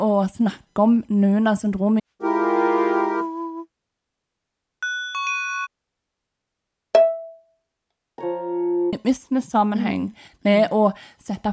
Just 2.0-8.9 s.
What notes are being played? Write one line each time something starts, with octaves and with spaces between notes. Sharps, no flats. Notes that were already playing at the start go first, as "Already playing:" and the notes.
G#3 E4 F4 G4 A#4
F#6
C#6
D#7
E5
F3 C#5 A#5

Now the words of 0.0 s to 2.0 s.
å snakke om Nuna syndrom